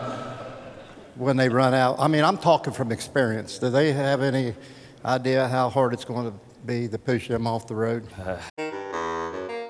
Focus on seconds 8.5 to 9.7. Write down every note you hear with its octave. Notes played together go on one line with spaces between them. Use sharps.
D#3
G2
E2
F#2
A#3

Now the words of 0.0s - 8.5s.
when they run out? I mean, I'm talking from experience. Do they have any idea how hard it's going to be to push them off the road? Uh,